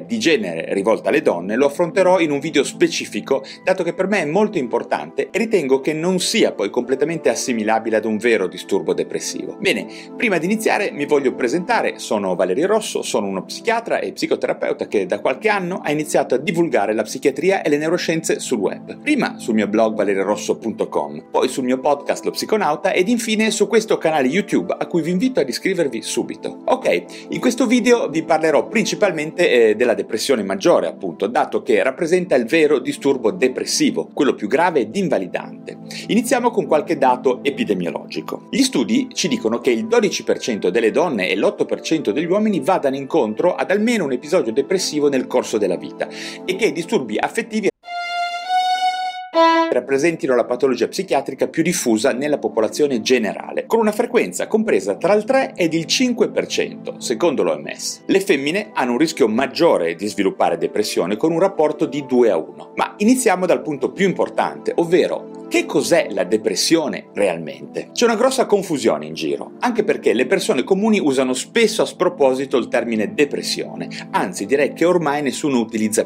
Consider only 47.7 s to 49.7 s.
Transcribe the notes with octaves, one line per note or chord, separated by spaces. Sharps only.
F5
F#5
E4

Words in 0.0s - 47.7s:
di genere rivolta alle donne, lo affronterò in un video specifico, dato che per me è molto importante e ritengo che non sia poi completamente assimilabile ad un vero disturbo depressivo. Bene, prima di iniziare mi voglio presentare, sono Valerio Rosso, sono uno psichiatra e psicoterapeuta che da qualche anno ha iniziato a divulgare la psichiatria e le neuroscienze sul web. Prima sul mio blog valeriorosso.com, poi sul mio podcast Lo Psiconauta ed infine su questo canale YouTube a cui vi invito ad iscrivervi subito. Ok, in questo video vi parlerò principalmente eh, della depressione maggiore, appunto, dato che rappresenta il vero disturbo depressivo, quello più grave ed invalidante. Iniziamo con qualche dato epidemiologico. Gli studi ci dicono che il 12% delle donne e l'8% degli uomini vadano incontro ad almeno un episodio depressivo nel corso della vita e che i disturbi affettivi